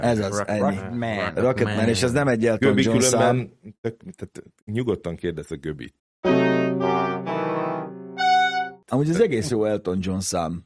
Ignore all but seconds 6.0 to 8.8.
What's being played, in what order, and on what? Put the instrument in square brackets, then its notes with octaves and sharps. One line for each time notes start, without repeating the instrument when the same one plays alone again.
[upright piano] C3 F#3 [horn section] A3 D#4
[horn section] F#2 G4
D#3 E3 A3
F#5